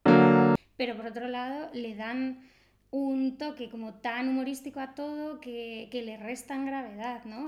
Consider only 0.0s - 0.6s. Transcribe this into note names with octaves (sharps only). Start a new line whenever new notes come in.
D3 F#3 A#3